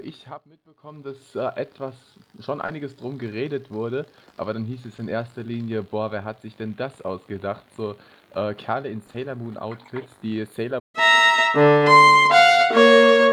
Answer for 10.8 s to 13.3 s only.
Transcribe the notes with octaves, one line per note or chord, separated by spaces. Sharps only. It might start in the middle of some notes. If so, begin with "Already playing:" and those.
E5 A#5
D3
C6
F5 F#5
A#3 C#5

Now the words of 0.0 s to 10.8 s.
ich habe mitbekommen, dass äh, etwas, schon einiges drum geredet wurde, aber dann hieß es in erster Linie, boah, wer hat sich denn das ausgedacht? So äh, Kerle in Sailor Moon Outfits, die Sailor